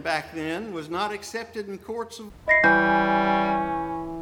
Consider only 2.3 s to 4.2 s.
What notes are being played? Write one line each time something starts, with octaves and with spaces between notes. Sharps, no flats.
E4 D#5 A#6 C7
E3 G3 C#4 G6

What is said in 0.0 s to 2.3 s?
back then was not accepted in courts of